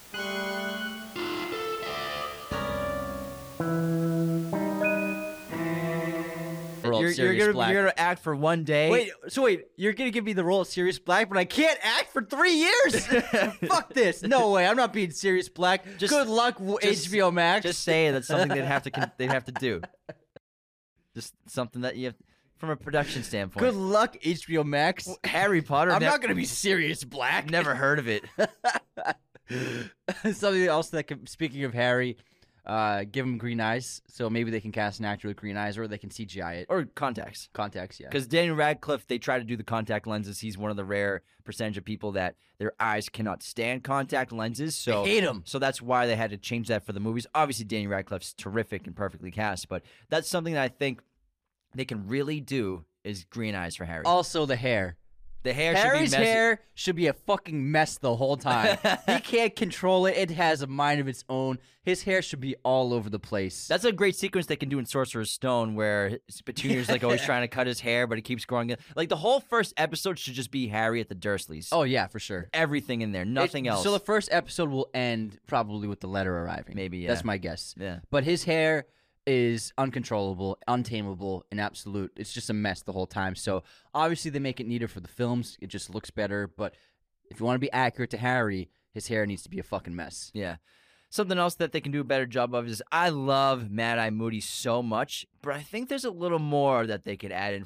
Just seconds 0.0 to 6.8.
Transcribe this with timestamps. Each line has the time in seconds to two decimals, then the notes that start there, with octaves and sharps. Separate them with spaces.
0.14 G3 A3 G#4 C6 C#6 F#6
1.16 D#4 F4
1.52 A4
1.83 D5 E5
2.51 C2 F2 B3 C#4 A#4 D5
3.60 E3
4.53 G3 D#4
4.81 D#5 F#6 D#7
5.50 E3 F3